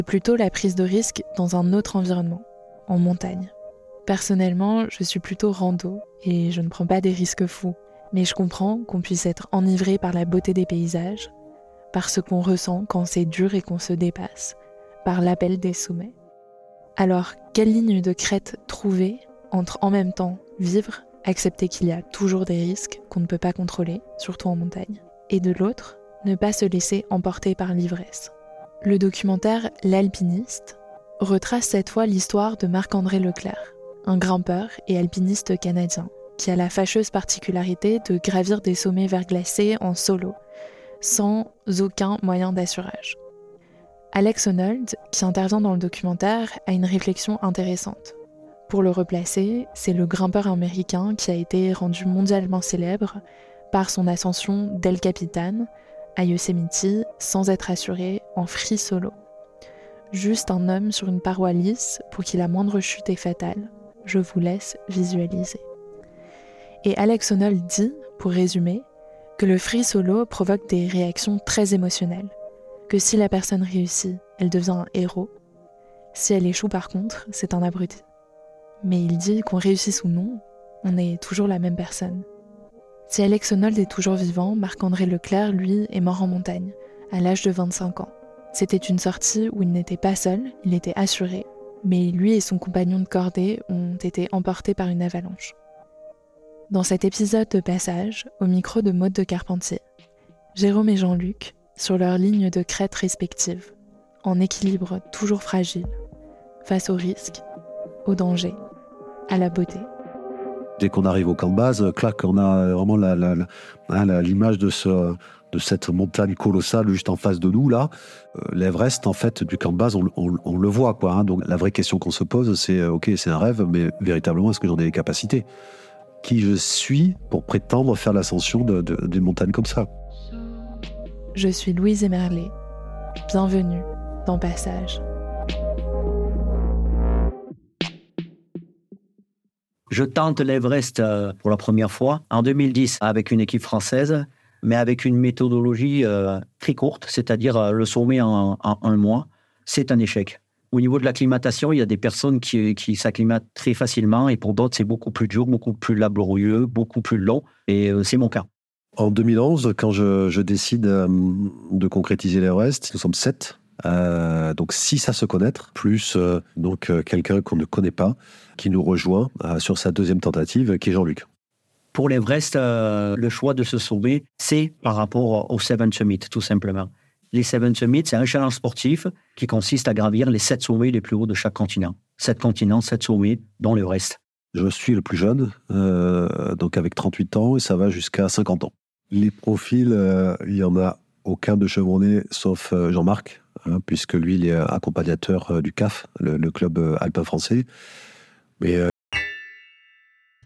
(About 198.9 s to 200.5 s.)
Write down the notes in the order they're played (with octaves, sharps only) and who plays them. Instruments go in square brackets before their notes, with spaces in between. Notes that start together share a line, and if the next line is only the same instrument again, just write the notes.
[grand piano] A6 B6 C#7 E7 F7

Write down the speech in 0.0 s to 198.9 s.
plutôt la prise de risque dans un autre environnement, en montagne. Personnellement, je suis plutôt rando et je ne prends pas des risques fous, mais je comprends qu'on puisse être enivré par la beauté des paysages, par ce qu'on ressent quand c'est dur et qu'on se dépasse, par l'appel des sommets. Alors, quelle ligne de crête trouver entre en même temps vivre, accepter qu'il y a toujours des risques qu'on ne peut pas contrôler, surtout en montagne, et de l'autre, ne pas se laisser emporter par l'ivresse? Le documentaire L'alpiniste retrace cette fois l'histoire de Marc-André Leclerc, un grimpeur et alpiniste canadien qui a la fâcheuse particularité de gravir des sommets verglacés en solo, sans aucun moyen d'assurage. Alex Honnold, qui intervient dans le documentaire, a une réflexion intéressante. Pour le replacer, c'est le grimpeur américain qui a été rendu mondialement célèbre par son ascension d'El Capitan, à Yosemite sans être assuré en free solo. Juste un homme sur une paroi lisse pour qui la moindre chute est fatale. Je vous laisse visualiser. Et Alex Honnold dit, pour résumer, que le free solo provoque des réactions très émotionnelles. Que si la personne réussit, elle devient un héros. Si elle échoue par contre, c'est un abruti. Mais il dit qu'on réussisse ou non, on est toujours la même personne. Si Alex Honnold est toujours vivant, Marc-André Leclerc, lui, est mort en montagne, à l'âge de 25 ans. C'était une sortie où il n'était pas seul, il était assuré, mais lui et son compagnon de cordée ont été emportés par une avalanche. Dans cet épisode de passage, au micro de Maude de Carpentier, Jérôme et Jean-Luc, sur leurs lignes de crête respectives, en équilibre toujours fragile, face au risque, au danger, à la beauté. Dès qu'on arrive au camp de base, clac, on a vraiment hein, l'image de ce de cette montagne colossale juste en face de nous là, euh, l'Everest en fait du camp de base, on, le voit quoi. Hein. donc la vraie question qu'on se pose, c'est euh, ok, c'est un rêve, mais véritablement est-ce que j'en ai les capacités? Qui je suis pour prétendre faire l'ascension d'une montagne comme ça? Je suis Louise Emerlet. Bienvenue dans Passage. Je tente l'Everest euh, pour la première fois en 2010 avec une équipe française, mais avec une méthodologie euh, très courte, c'est-à-dire euh, le sommet en, un mois. C'est un échec. Au niveau de l'acclimatation, il y a des personnes qui, s'acclimatent très facilement et pour d'autres, c'est beaucoup plus dur, beaucoup plus laborieux, beaucoup plus long. Et c'est mon cas. En 2011, quand je, décide euh, de concrétiser l'Everest, nous sommes sept. Euh, donc six à se connaître, plus euh, donc quelqu'un qu'on ne connaît pas, qui nous rejoint sur sa deuxième tentative, qui est Jean-Luc. Pour l'Everest, le choix de se sauver, c'est par rapport au Seven Summit, tout simplement. Les Seven Summits, c'est un challenge sportif qui consiste à gravir les sept sommets les plus hauts de chaque continent. Sept continents, sept sommets, dont l'Everest. Je suis le plus jeune, donc avec 38 ans, et ça va jusqu'à 50 ans. Les profils, euh, il y en a aucun de chevronné sauf euh, Jean-Marc, hein, puisque lui, il est accompagnateur euh, du CAF, le, club alpin français. Mais